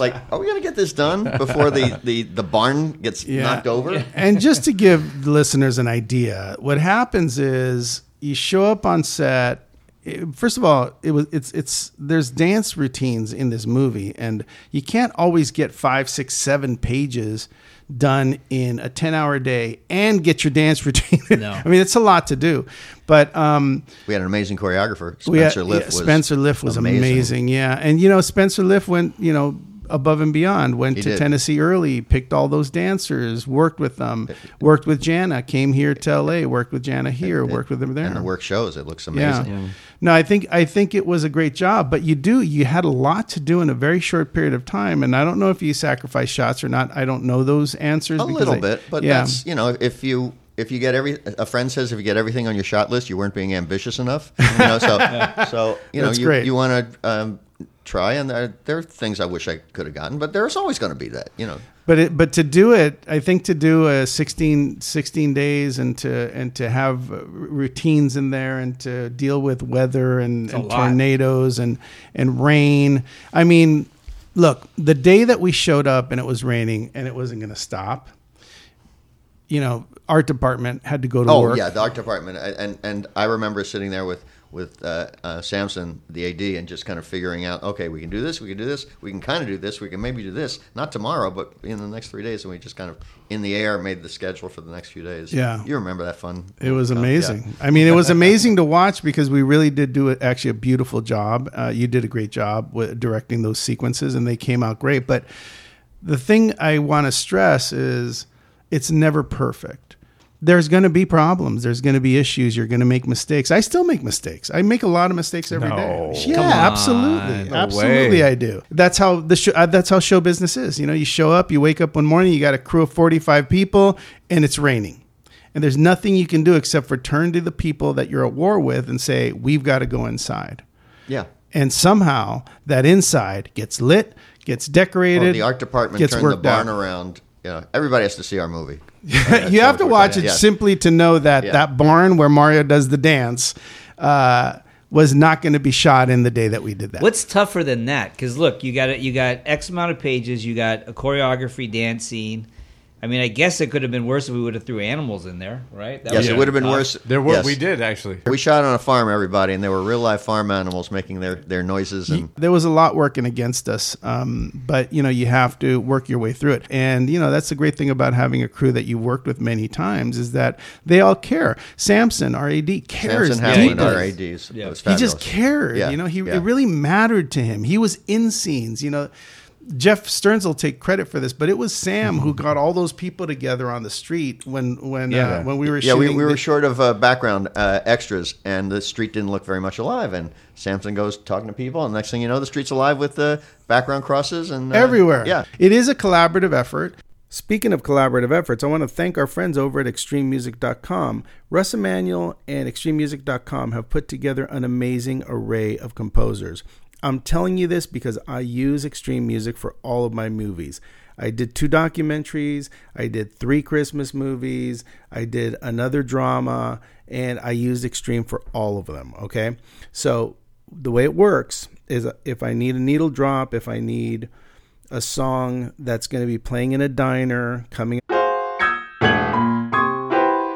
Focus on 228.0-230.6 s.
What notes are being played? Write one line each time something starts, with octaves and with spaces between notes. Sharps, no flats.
F#4 G#4 C5 F5
D#6 E6 G6 G#6 A#6 C#7
E1 A3 D4 F#5 G#6 F#7
A#2 B5
C3 C6 C#6 D#6 G#6
E4 F#4 G4 B4 C5